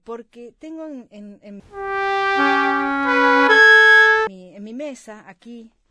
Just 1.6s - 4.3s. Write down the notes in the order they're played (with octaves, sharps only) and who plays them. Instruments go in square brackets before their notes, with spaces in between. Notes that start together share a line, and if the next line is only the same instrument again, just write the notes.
[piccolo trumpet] G4
[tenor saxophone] C#4
[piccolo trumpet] B4
[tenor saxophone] A4 [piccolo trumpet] G#6